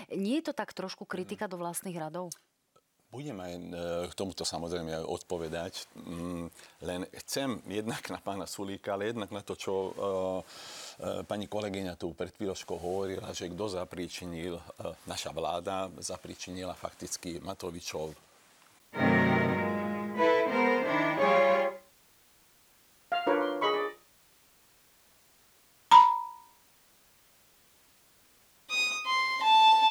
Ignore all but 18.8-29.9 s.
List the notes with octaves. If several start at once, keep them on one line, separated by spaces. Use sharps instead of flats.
G2 C3 D#3 F#3 A3 A#4
A#2 G#3
E4 A4 B4
G#3 B3 A#4 C5
D#3 D4 E4
G3 F4 G#4 C#5
F5
D4 F4 A#4 B4 C#5
C6
G#4 D#5 B5 C#6
D5
A#5 B5
D#6
C6
A5